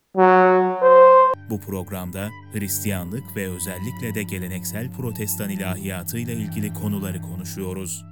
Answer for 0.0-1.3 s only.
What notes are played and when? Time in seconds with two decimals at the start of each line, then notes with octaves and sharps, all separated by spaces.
0.17 F#3
0.82 C5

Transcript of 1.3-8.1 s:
Bu programda Hristiyanlık ve özellikle de geleneksel protestan ilahiyatı ile ilgili konuları konuşuyoruz.